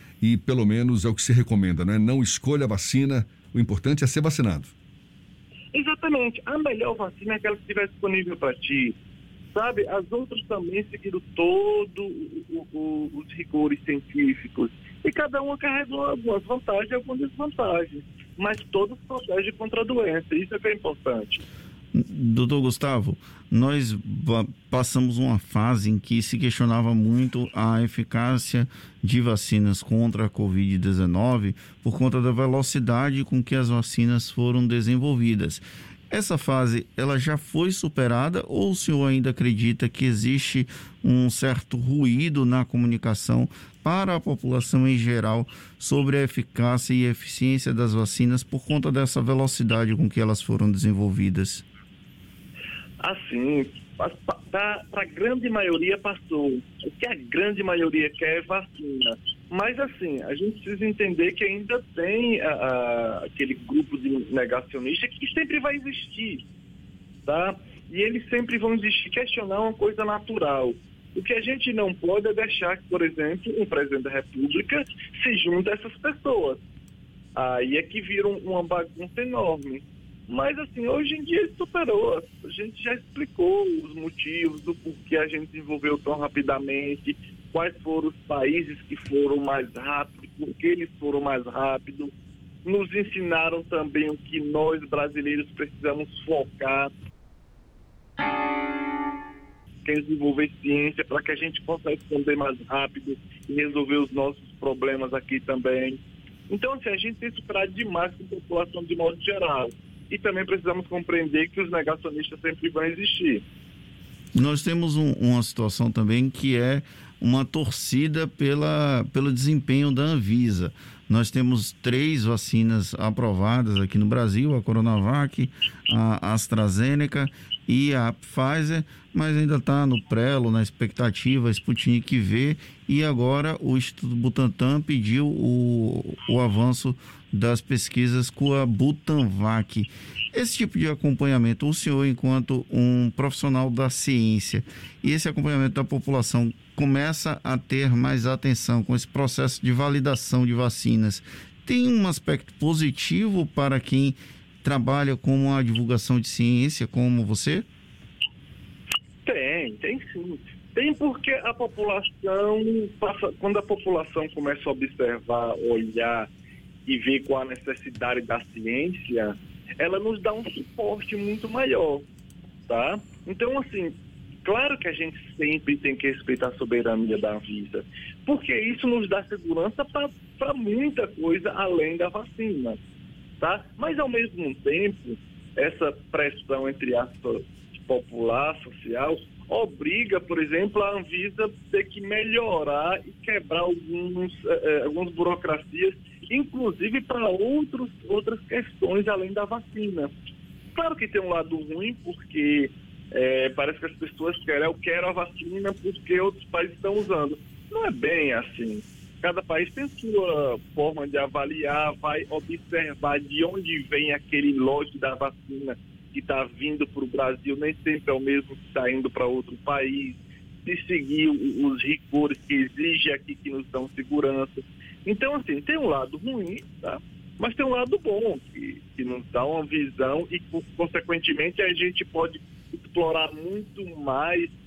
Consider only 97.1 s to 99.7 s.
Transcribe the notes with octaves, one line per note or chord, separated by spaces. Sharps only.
C#4 D4 F#4 G#4